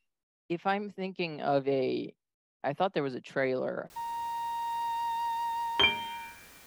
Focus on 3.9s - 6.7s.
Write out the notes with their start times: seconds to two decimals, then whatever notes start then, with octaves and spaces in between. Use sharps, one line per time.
3.97 A#5
5.80 D7 G7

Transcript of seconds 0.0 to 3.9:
if I'm thinking of a, I thought there was a trailer.